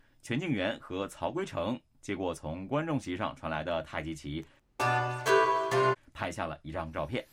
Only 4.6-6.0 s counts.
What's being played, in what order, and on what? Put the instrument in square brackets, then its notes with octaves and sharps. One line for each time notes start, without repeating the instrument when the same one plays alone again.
[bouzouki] B2 B3 D4
A3 E4 G4 B4
C3 G3 D4 F4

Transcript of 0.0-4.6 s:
全敬元和曹圭成接过从观众席上传来的太极旗，